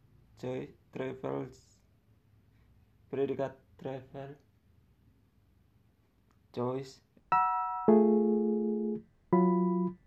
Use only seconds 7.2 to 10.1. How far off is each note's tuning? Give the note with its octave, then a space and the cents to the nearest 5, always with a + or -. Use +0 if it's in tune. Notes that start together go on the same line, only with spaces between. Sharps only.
F#5 +0 A#5 +45 E6 +0
A3 +0 F4 -10 G#4 +0
F#3 -20 F4 -25 B5 +5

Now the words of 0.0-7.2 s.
choice travels predikat travel choice